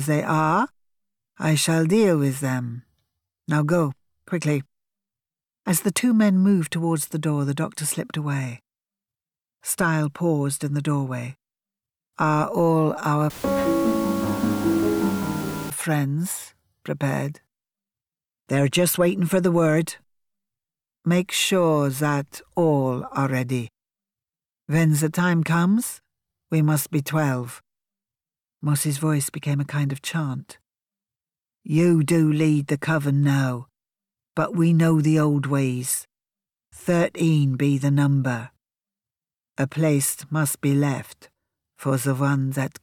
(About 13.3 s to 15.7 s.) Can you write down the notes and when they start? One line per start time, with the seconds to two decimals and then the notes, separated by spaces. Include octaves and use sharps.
13.44 G2 C#4
13.64 E3
13.84 A3
14.03 G2
14.23 G#1
14.43 G#2
14.63 E3
14.82 G#3
15.01 G2
15.22 D#3
15.41 G3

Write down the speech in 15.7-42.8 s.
friends prepared? They're just waiting for the word. Make sure that all are ready. When the time comes, we must be twelve. Moss's voice became a kind of chant. You do lead the coven now, but we know the old ways. Thirteen be the number. A place must be left for the one that